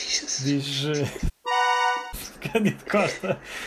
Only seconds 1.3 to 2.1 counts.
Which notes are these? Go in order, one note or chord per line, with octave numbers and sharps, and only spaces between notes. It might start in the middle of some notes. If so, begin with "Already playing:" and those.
B4 F#5 A#5 B5 D6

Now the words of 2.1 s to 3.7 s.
Cândido Costa